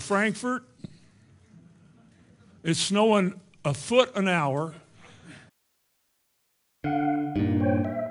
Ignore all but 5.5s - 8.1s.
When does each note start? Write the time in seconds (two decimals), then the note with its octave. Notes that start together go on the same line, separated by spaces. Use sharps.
6.84 D3 F5 F#5
7.36 G2 A#2 D#4
7.60 C5 C#5 G5
7.85 E5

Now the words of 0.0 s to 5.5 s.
Frankfort? It's snowing a foot an hour